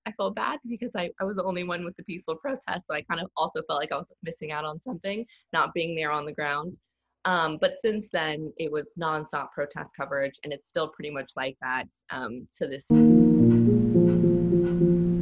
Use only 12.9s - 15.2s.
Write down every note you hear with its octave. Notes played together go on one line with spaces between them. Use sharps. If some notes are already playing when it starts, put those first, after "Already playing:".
Already playing: D#3 A#3
F3
A#2
G#3
F3
F3
F3
F3